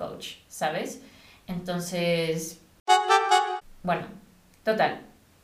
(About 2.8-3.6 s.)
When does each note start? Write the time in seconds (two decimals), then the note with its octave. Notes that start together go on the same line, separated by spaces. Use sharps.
2.89 F#4 G#4
3.09 G4 A4
3.31 F#4 G#4